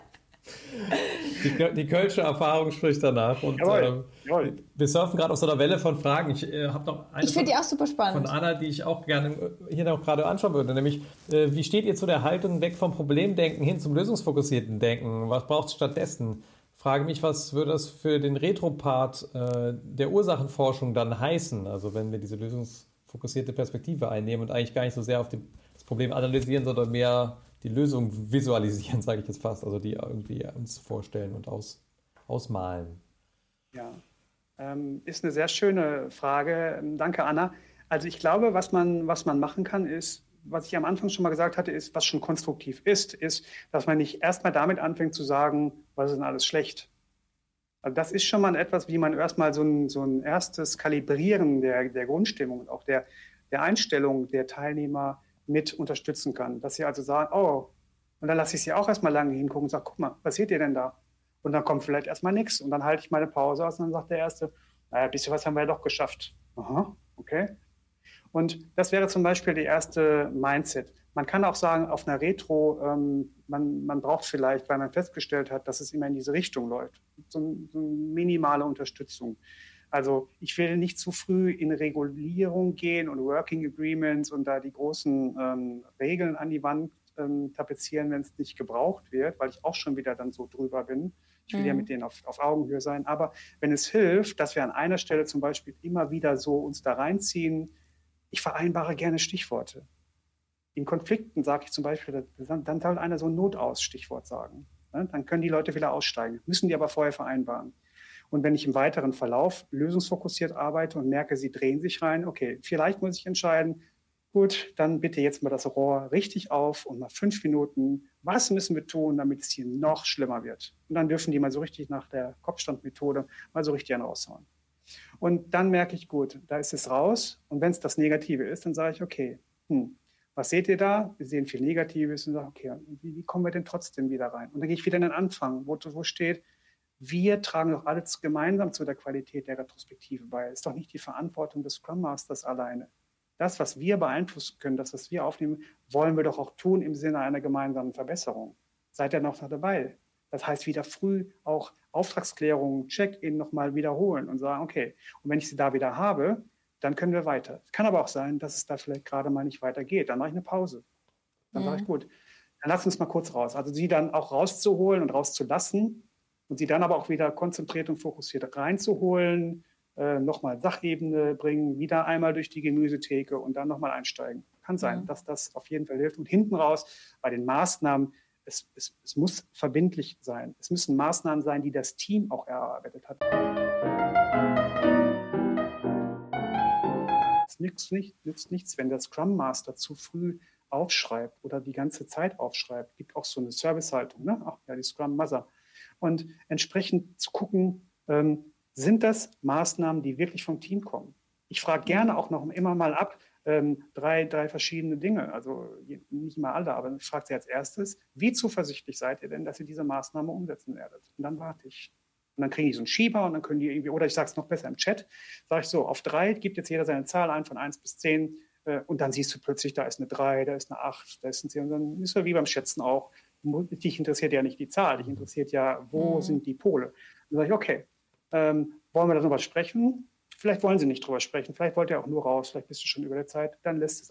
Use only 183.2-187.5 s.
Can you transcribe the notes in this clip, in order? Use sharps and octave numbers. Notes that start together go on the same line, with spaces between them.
D5
E3 G#3 C#4 D#5
D5
C#3 F#3 A#3 D#4
F5
F5
B2 G#3 C4 E5
D#5
D#5
A2 F#3 B3 D#4 D5
E3 G3 B3
D#5
B2 G3 A#3 D4 F4
C#3 F#3 A3 F#5
G5
G#5
D3 G3 C4 E4 A5
G#5
G#5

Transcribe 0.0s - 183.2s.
Die, die Kölsche Erfahrung spricht danach. Und jawohl, ähm, jawohl. wir surfen gerade auf so einer Welle von Fragen. Ich äh, habe noch eine. Ich finde die auch super spannend. Von Anna, die ich auch gerne äh, hier noch gerade anschauen würde. Nämlich, äh, wie steht ihr zu der Haltung weg vom Problemdenken hin zum lösungsfokussierten Denken? Was braucht es stattdessen? Frage mich, was würde das für den Retro-Part äh, der Ursachenforschung dann heißen? Also wenn wir diese lösungsfokussierte Perspektive einnehmen und eigentlich gar nicht so sehr auf den, das Problem analysieren, sondern mehr die Lösung visualisieren, sage ich jetzt fast, also die irgendwie uns vorstellen und aus, ausmalen. Ja, ähm, ist eine sehr schöne Frage. Danke, Anna. Also ich glaube, was man, was man machen kann, ist, was ich am Anfang schon mal gesagt hatte, ist, was schon konstruktiv ist, ist, dass man nicht erstmal damit anfängt zu sagen, was ist denn alles schlecht. Also das ist schon mal etwas, wie man erstmal so ein, so ein erstes Kalibrieren der, der Grundstimmung und auch der, der Einstellung der Teilnehmer mit unterstützen kann. Dass sie also sagen, oh, und dann lasse ich sie auch erstmal lange hingucken und sage, guck mal, was seht ihr denn da? Und dann kommt vielleicht erstmal nichts. Und dann halte ich meine Pause aus und dann sagt der Erste, naja, bisschen was haben wir ja doch geschafft. Aha, okay. Und das wäre zum Beispiel die erste Mindset. Man kann auch sagen, auf einer Retro, ähm, man, man braucht vielleicht, weil man festgestellt hat, dass es immer in diese Richtung läuft, so, so eine minimale Unterstützung. Also ich will nicht zu früh in Regulierung gehen und Working Agreements und da die großen ähm, Regeln an die Wand ähm, tapezieren, wenn es nicht gebraucht wird, weil ich auch schon wieder dann so drüber bin. Ich will mhm. ja mit denen auf, auf Augenhöhe sein. Aber wenn es hilft, dass wir an einer Stelle zum Beispiel immer wieder so uns da reinziehen, ich vereinbare gerne Stichworte. In Konflikten sage ich zum Beispiel, dann soll einer so ein Notaus-Stichwort sagen. Ne? Dann können die Leute wieder aussteigen, müssen die aber vorher vereinbaren. Und wenn ich im weiteren Verlauf lösungsfokussiert arbeite und merke, sie drehen sich rein, okay, vielleicht muss ich entscheiden, gut, dann bitte jetzt mal das Rohr richtig auf und mal fünf Minuten, was müssen wir tun, damit es hier noch schlimmer wird? Und dann dürfen die mal so richtig nach der Kopfstandmethode mal so richtig einen raushauen. Und dann merke ich, gut, da ist es raus. Und wenn es das Negative ist, dann sage ich, okay, hm, was seht ihr da? Wir sehen viel Negatives und sagen, okay, wie, wie, kommen wir denn trotzdem wieder rein? Und dann gehe ich wieder in den Anfang, wo, wo steht, wir tragen doch alles gemeinsam zu der Qualität der Retrospektive bei. Es ist doch nicht die Verantwortung des Scrum Masters alleine. Das, was wir beeinflussen können, das, was wir aufnehmen, wollen wir doch auch tun im Sinne einer gemeinsamen Verbesserung. Seid ihr noch dabei? Das heißt, wieder früh auch Auftragsklärungen, Check-in nochmal wiederholen und sagen, okay, und wenn ich sie da wieder habe, dann können wir weiter. Es kann aber auch sein, dass es da vielleicht gerade mal nicht weitergeht. Dann mache ich eine Pause. Dann mhm. sage ich, gut, dann lass uns mal kurz raus. Also sie dann auch rauszuholen und rauszulassen und sie dann aber auch wieder konzentriert und fokussiert reinzuholen, äh, nochmal Sachebene bringen, wieder einmal durch die Gemüsetheke und dann nochmal einsteigen. Kann sein, mhm. dass das auf jeden Fall hilft. Und hinten raus bei den Maßnahmen es, es, es muss verbindlich sein. Es müssen Maßnahmen sein, die das Team auch erarbeitet hat.